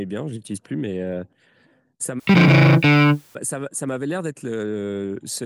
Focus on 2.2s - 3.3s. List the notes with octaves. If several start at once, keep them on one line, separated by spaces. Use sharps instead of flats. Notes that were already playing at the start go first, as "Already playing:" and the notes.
G3
D3 F3
C#3 E3
D3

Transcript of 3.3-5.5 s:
ça ça m'avait l'air d'être